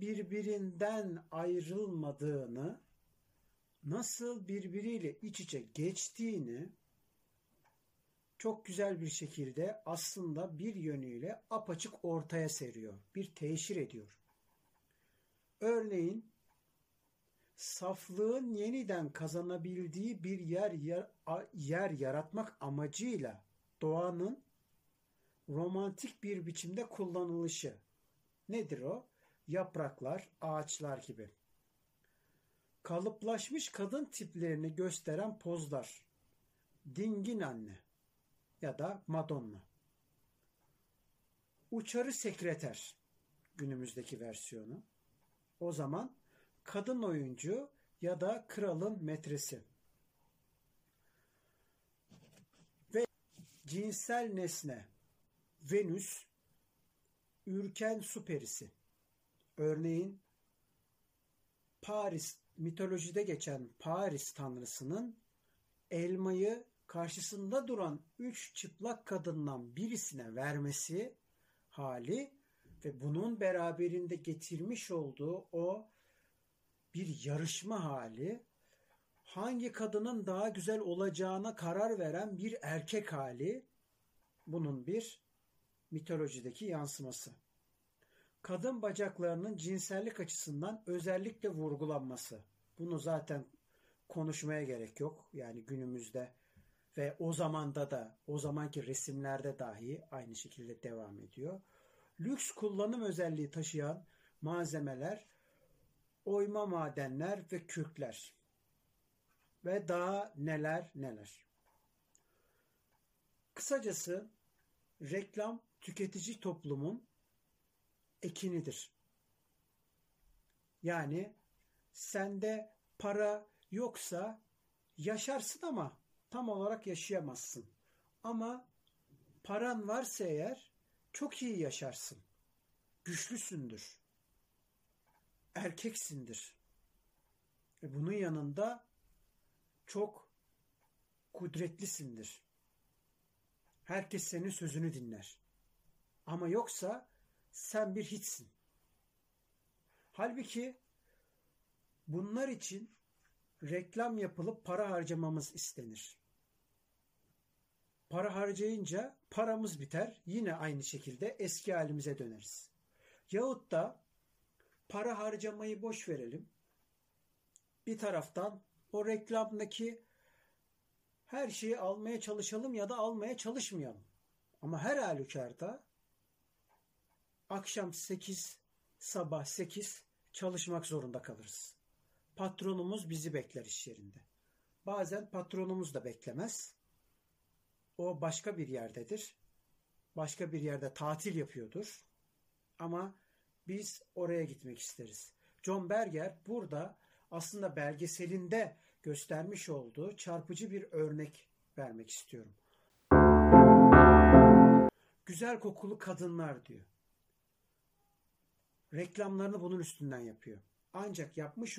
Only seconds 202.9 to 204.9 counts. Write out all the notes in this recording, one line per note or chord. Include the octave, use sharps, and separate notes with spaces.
D2
C3 F3 A3
D2
C3 F3 A3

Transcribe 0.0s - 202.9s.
birbirinden ayrılmadığını, nasıl birbiriyle iç içe geçtiğini çok güzel bir şekilde aslında bir yönüyle apaçık ortaya seriyor. Bir teşhir ediyor. Örneğin saflığın yeniden kazanabildiği bir yer yer, yer yaratmak amacıyla doğanın romantik bir biçimde kullanılışı. Nedir o? Yapraklar, ağaçlar gibi. Kalıplaşmış kadın tiplerini gösteren pozlar. Dingin anne ya da Madonna. Uçarı sekreter günümüzdeki versiyonu. O zaman kadın oyuncu ya da kralın metresi. Ve cinsel nesne Venüs ürken su perisi. Örneğin Paris mitolojide geçen Paris tanrısının elmayı karşısında duran üç çıplak kadından birisine vermesi hali ve bunun beraberinde getirmiş olduğu o bir yarışma hali hangi kadının daha güzel olacağına karar veren bir erkek hali bunun bir mitolojideki yansıması. Kadın bacaklarının cinsellik açısından özellikle vurgulanması. Bunu zaten konuşmaya gerek yok. Yani günümüzde ve o zamanda da o zamanki resimlerde dahi aynı şekilde devam ediyor. Lüks kullanım özelliği taşıyan malzemeler oyma madenler ve kürkler ve daha neler neler. Kısacası reklam tüketici toplumun ekinidir. Yani sende para yoksa yaşarsın ama tam olarak yaşayamazsın. Ama paran varsa eğer çok iyi yaşarsın. Güçlüsündür. Erkeksindir. Ve bunun yanında çok kudretlisindir. Herkes senin sözünü dinler. Ama yoksa sen bir hiçsin. Halbuki bunlar için reklam yapılıp para harcamamız istenir. Para harcayınca paramız biter. Yine aynı şekilde eski halimize döneriz. Yahut da para harcamayı boş verelim. Bir taraftan o reklamdaki her şeyi almaya çalışalım ya da almaya çalışmayalım. Ama her halükarda akşam 8, sabah 8 çalışmak zorunda kalırız. Patronumuz bizi bekler iş yerinde. Bazen patronumuz da beklemez. O başka bir yerdedir. Başka bir yerde tatil yapıyordur. Ama biz oraya gitmek isteriz. John Berger burada aslında belgeselinde göstermiş olduğu çarpıcı bir örnek vermek istiyorum.